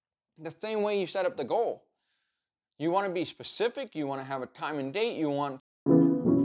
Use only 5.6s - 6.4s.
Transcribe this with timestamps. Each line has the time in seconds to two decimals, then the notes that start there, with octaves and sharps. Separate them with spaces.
5.86 C#3 E3 B3
6.25 B2 F#3 C#4 E4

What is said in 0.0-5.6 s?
the same way you set up the goal. You want to be specific, you want to have a time and date, you want